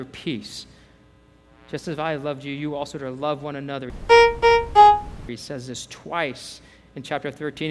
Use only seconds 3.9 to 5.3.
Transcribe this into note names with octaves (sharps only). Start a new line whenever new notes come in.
A#4
A#4
G#4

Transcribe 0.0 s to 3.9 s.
piece. Just as I loved you, you also to love one another.